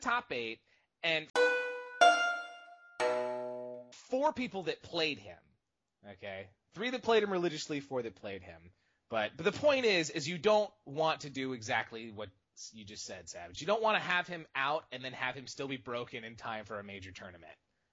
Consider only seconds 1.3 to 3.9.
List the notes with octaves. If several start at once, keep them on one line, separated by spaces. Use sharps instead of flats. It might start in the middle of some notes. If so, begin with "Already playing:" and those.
B4
F5
B2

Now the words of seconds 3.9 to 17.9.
four people that played him. Okay, three that played him religiously, four that played him. But but the point is, is you don't want to do exactly what you just said, Savage. You don't want to have him out and then have him still be broken in time for a major tournament.